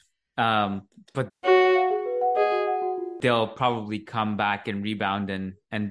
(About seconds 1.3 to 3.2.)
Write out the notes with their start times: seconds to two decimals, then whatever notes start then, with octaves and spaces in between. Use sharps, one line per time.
1.45 F#4 C#5
1.60 F#5
1.75 F5
1.90 G#4
2.06 B4
2.21 F#5
2.36 G#4 D#5
2.52 F#4
2.67 F#5
2.82 F#4
2.98 F4